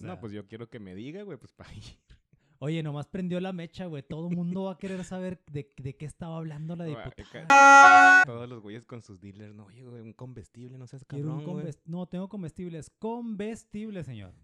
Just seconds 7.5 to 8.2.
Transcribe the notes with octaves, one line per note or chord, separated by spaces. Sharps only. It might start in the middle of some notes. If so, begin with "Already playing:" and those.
Already playing: C#4
F#4